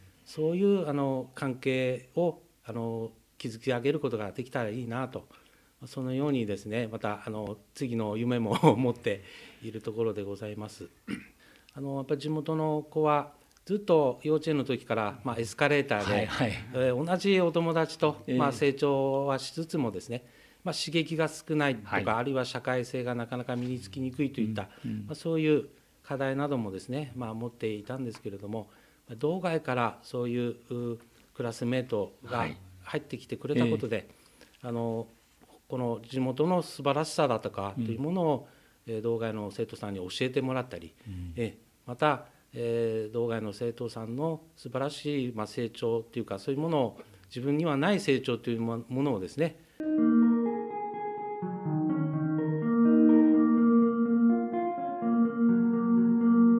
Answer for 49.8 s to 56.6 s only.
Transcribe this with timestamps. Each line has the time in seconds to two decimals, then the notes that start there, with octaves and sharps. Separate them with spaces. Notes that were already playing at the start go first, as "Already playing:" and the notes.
Already playing: D#4
49.98 A#3
50.22 A#4
50.46 G#4
50.71 G#4
50.94 G#4
51.18 G#4
51.42 F#3
51.65 D#3
51.90 C#4
52.13 D#3
52.38 A#4
52.62 A#3
52.85 D#4
53.09 A#4
53.34 A#3
53.57 A#3
53.82 A#3
54.06 A#3
54.29 F4
54.53 F4
54.78 C#4
55.02 A#3
55.25 A#3
55.49 F#3
55.73 A#3
55.97 F#3
56.21 A#3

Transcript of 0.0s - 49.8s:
そういうあの関係をあの築き上げることができたらいいなと。そのようにですねまたあの次の夢も持っているところでございます。あのやっぱり地元の子はずっと幼稚園の時から、まあ、エスカレーターで、はいはい、えー、同じお友達と、まあ、成長はしつつもですね、まあ、刺激が少ないとか、はい、あるいは社会性がなかなか身につきにくいといった、うんうん、まあ、そういう課題などもですね、まあ、持っていたんですけれども道外からそういうクラスメートが入ってきてくれたことで、はいえ。ー、あのこの地元の素晴らしさだとかというものを、うん、道外の生徒さんに教えてもらったり、うん、えまた、えー、道外の生徒さんの素晴らしい、まあ、成長というかそういうものを自分にはない成長というものをですね